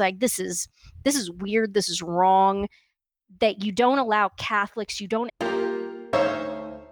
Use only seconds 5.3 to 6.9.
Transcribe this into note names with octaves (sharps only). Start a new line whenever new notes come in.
A#3 F4 G4 A#4
D2 D#4 C5 C#5 E5 F5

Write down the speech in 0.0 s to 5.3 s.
Like this is this is weird. This is wrong. That you don't allow Catholics. You don't.